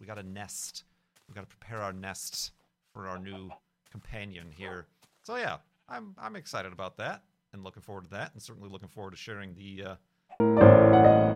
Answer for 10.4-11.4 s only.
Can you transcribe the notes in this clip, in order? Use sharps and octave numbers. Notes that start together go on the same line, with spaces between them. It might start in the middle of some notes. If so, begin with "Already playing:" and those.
Already playing: A2 A#4
D5
A1 A2 C5
F#5
D#5